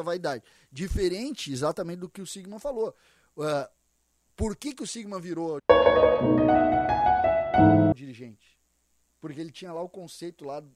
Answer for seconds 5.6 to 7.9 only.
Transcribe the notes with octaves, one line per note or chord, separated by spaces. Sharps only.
C#5
C#5
D#5
C#5
B2 A3 D#4
D#5
F#5
E5
F#5
G#5
F#5
E5
F#5
G#2 E3 A3 D#4 E5